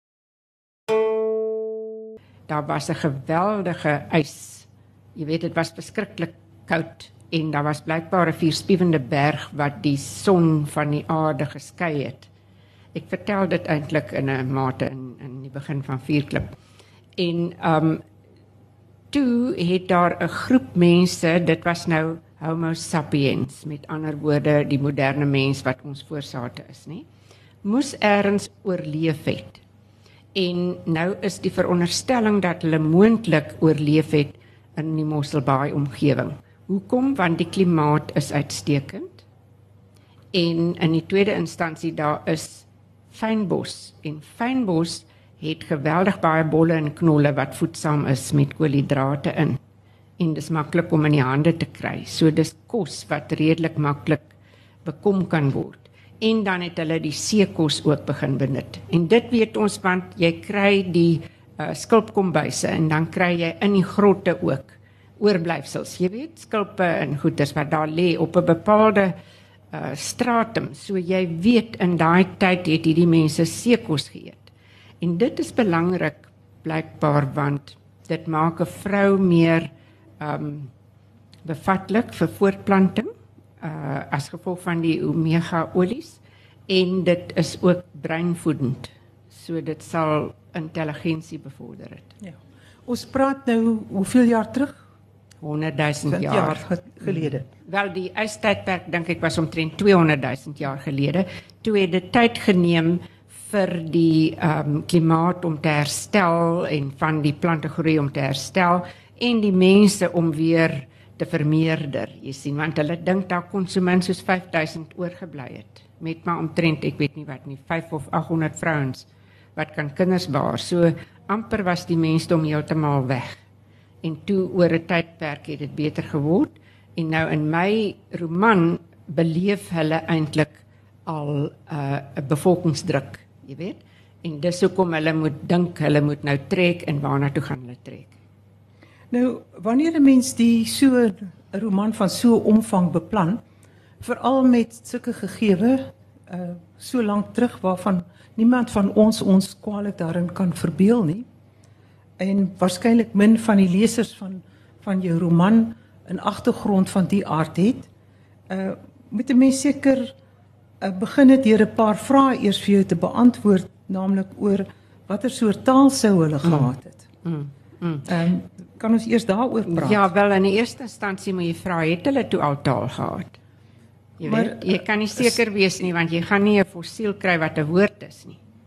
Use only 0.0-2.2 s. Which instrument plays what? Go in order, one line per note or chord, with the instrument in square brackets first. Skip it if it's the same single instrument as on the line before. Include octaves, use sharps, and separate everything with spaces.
[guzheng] A3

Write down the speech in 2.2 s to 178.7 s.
daar was 'n geweldige ys. Jy weet dit was verskriklik koud en daar was blykbaar 'n vierspiewende berg wat die son van die aarde geskei het. Ek vertel dit eintlik in 'n mate in in die begin van Vierklip. En um toe het daar 'n groep mense, dit was nou Homo sapiens, met ander woorde die moderne mens wat ons voorsate is, nê? Moes eers oorleef het. En nou is die veronderstelling dat hulle moontlik oorleef het in die Mosselbaai omgewing. Hoekom? Want die klimaat is uitstekend. En in die tweede instansie daar is fynbos en fynbos het geweldig baie bolle en knolle wat voedsaam is met koolhidrate in. En dis maklik om in die hande te kry. So dis kos wat redelik maklik bekom kan word. En dan het hulle die seekos ook begin benut. En dit weet ons want jy kry die uh, skulpkombuise en dan kry jy in die grotte ook oorblyfsels. Jy weet, skulpe en goeders wat daar lê op 'n bepaalde uh, stratum. So jy weet in daai tyd het hierdie mense seekos geëet. En dit is belangrik blykbaar want dit maak 'n vrou meer um, bevatlik vir voortplanting uh as gevolg van die omega olies en dit is ook breinvoedend. So dit sal intelligensie bevorder het. Ja. Ons praat nou hoeveel jaar terug? 100 000 jaar, gelede. Hmm. Wel die ystydperk dink ek was omtrent 200 000 jaar gelede. Toe het dit tyd geneem vir die ehm um, klimaat om te herstel en van die plante groei om te herstel en die mense om weer te vermeerder. Jy sien want hulle dink daar kon so min soos 5000 oorgebly het met maar omtrent ek weet nie wat nie 5 of 800 vrouens wat kan kinders baar. So amper was die mensdom heeltemal weg. En toe oor 'n tydperk het dit beter geword en nou in my roman beleef hulle eintlik al 'n uh, bevolkingsdruk jy weet. En dis hoekom hulle moet dink hulle moet nou trek en waarna toe gaan hulle trek. Nou, wanneer 'n mens die so 'n roman van so omvang beplan, veral met sulke gegewe uh so lank terug waarvan niemand van ons ons kwaliek daarin kan verbeel nie. En waarskynlik min van die lesers van van jou roman 'n agtergrond van die aard het. Uh moet 'n mens seker ek begin dit deur 'n paar vrae eers vir jou te beantwoord, naamlik oor watter soort taal sou hulle mm. gehad het. Mm. Mm. Um, kan ons eers daaroor praat? Ja, wel in die eerste instansie moet jy vra het hulle toe al taal gehad? Jy maar, weet, jy kan nie seker wees nie want jy gaan nie 'n fossiel kry wat 'n woord is nie.